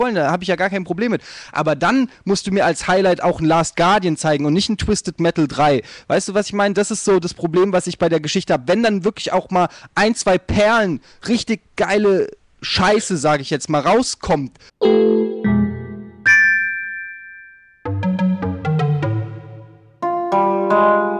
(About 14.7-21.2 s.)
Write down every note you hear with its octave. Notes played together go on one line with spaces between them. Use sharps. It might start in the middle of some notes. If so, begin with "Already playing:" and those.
A3 F4 G4 A4 B4
F2 B2 G#3
G6 A6 D7
G2
F#3
F#3
F#2
D#3
D3
A2
F4
G3
G#3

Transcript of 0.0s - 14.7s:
wollen. Da habe ich ja gar kein Problem mit. Aber dann musst du mir als Highlight auch ein Last Guardian zeigen und nicht ein Twisted Metal 3. Weißt du, was ich meine? Das ist so das Problem, was ich bei der Geschichte habe. Wenn dann wirklich auch mal ein, zwei Perlen richtig geile Scheiße, sage ich jetzt mal, rauskommt,